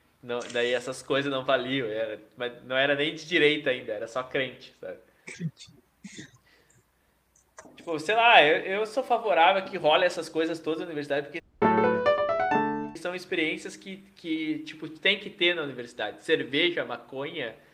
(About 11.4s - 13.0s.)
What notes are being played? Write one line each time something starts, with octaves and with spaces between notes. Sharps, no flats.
A2 F#3 A3 A4
A4
B4
D5
D5
E5
F#5
D3 A3 A5